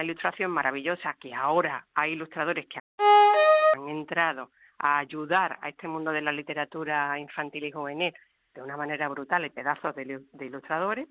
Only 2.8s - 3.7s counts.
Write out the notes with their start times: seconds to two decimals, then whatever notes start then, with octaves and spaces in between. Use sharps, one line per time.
3.01 G#4
3.36 D#5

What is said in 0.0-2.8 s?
ilustración maravillosa, que ahora hay ilustradores que